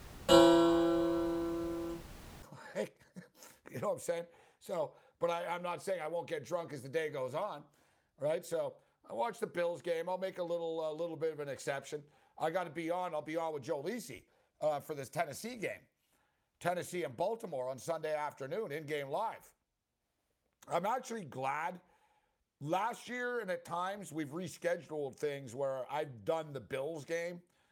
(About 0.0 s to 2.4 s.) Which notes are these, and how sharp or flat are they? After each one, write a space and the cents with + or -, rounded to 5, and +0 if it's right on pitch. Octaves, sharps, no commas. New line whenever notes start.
E3 +35 C#4 -45 B4 -40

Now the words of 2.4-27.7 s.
like, you know what I'm saying? So, but I, I'm not saying I won't get drunk as the day goes on, right? So I watch the Bills game. I'll make a little a little bit of an exception. I got to be on. I'll be on with Joe Lisi uh, for this Tennessee game, Tennessee and Baltimore on Sunday afternoon, in game live. I'm actually glad. Last year and at times we've rescheduled things where I've done the Bills game,